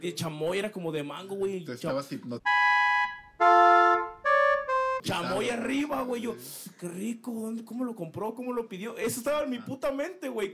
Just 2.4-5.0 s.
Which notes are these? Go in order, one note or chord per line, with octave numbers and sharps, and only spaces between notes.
G#5 B5
F4 A4 F5
C#5 D5
C5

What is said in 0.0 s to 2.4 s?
De chamoy, era como de mango, güey. Hipnotizado.